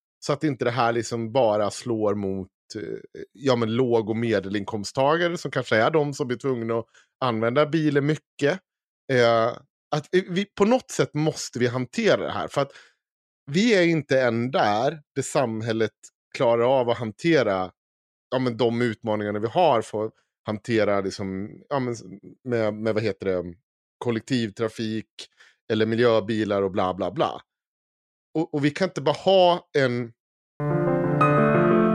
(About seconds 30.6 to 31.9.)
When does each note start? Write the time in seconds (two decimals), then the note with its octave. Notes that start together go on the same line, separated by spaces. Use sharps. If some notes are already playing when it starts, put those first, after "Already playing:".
Already playing: D3
30.70 F3
30.87 C4
31.04 D3
31.21 D3 D#6
31.38 A3
31.54 F3
31.71 A3